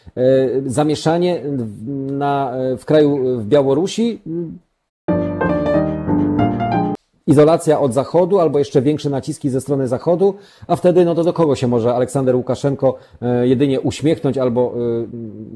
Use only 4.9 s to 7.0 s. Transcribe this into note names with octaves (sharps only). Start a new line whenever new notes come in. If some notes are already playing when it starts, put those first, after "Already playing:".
G1 G2 F3 D5
D#2 D3 F3 C5
D5
D5
D#2 D#3 G3 D#5
G1 G2 D3 F3 G#3
A#1 A#2 G3 F5
F5
D3 F3 G#3 G5